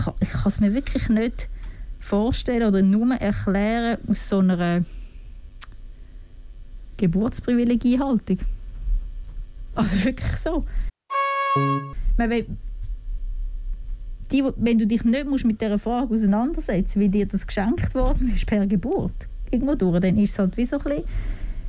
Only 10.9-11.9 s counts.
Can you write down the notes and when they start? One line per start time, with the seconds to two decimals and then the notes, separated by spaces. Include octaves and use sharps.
11.12 C#5
11.56 C#3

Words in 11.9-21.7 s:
Meine, die, wenn du dich nicht musst mit dieser Frage auseinandersetzen wie dir das geschenkt worden ist per Geburt, irgendwo durch, dann ist es halt wie so ein bisschen,